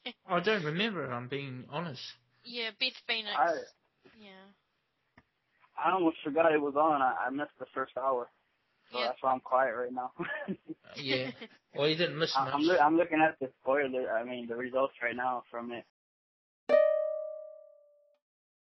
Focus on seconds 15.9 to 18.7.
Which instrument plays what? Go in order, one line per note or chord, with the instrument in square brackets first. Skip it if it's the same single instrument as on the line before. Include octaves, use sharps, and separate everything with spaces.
[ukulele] D5 D#5